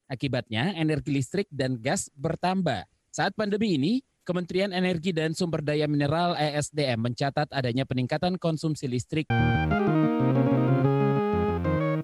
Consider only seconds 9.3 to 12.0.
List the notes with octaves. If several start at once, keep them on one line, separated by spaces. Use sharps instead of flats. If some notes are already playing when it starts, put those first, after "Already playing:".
Already playing: A#2 G5
D#2
D#2
G#3 F5
G4
D#3 F4
D#4
A#3
C3
A#3 C#4
C#4
C3
D#4
C#3 F4
C#3 G#4
G#3
G#3
F2
F2
D#3 C5
C#5